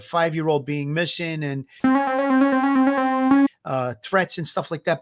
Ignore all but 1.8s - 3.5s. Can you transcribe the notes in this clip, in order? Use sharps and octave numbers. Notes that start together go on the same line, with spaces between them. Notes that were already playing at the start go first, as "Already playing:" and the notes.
C4
C#4
C4
C#4
C4
C#4
C4
C#4
C4
C#4
C4
C#4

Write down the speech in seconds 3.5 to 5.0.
uh, threats and stuff like that.